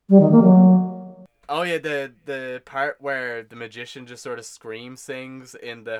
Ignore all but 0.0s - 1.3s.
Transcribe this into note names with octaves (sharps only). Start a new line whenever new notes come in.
G3
D#3
A#3
F#3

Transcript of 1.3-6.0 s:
oh yeah, the the part where the magician just sort of scream sings in the